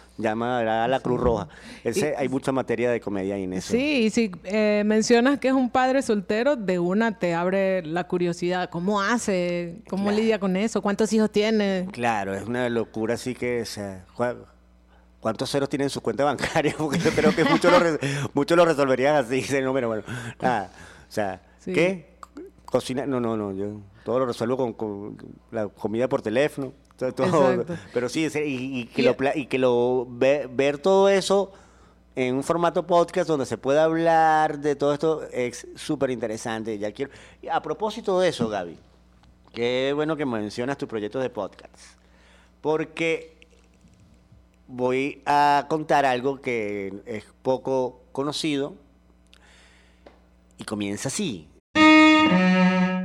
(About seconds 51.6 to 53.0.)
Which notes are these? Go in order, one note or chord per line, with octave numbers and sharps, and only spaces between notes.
D#4
F#3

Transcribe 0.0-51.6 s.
llama a la Cruz Roja. Ese, hay mucha materia de comedia ahí en eso. Sí, y si eh, mencionas que es un padre soltero, de una te abre la curiosidad. ¿Cómo hace? ¿Cómo Claro. lidia con eso? ¿Cuántos hijos tiene? Claro, es una locura así que, o sea, ¿cuá- ¿cuántos ceros tiene en su cuenta bancaria? Porque yo creo que muchos lo, lo resolverían así, no, pero bueno, nada, o sea, Sí. ¿qué? Cocina, no, no, no, yo todo lo resuelvo con, con la comida por teléfono, todo, pero sí, y, y que Y- lo, y que lo, ve- ver todo eso en un formato podcast donde se pueda hablar de todo esto es súper interesante, ya quiero, a propósito de eso, Gaby, Qué bueno que mencionas tu proyecto de podcast. Porque voy a contar algo que es poco conocido y comienza así.